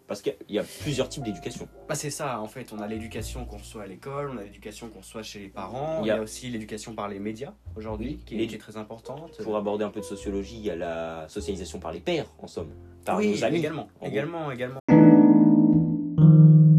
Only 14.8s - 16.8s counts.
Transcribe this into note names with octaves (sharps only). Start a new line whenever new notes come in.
E3 A3 B3 D4 D#4
D#3 F3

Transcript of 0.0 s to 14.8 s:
Parce qu'il y a- plusieurs types d'éducation. Bah, c'est ça, en fait, on a l'éducation qu'on reçoit à l'école, on a l'éducation qu'on reçoit chez les parents, Il il y a- aussi l'éducation par les médias aujourd'hui, qui, est, l'édu- qui est très importante. Pour aborder un peu de sociologie, il y a la socialisation par les pairs, en somme. Par oui, nos amis. également, en également, également.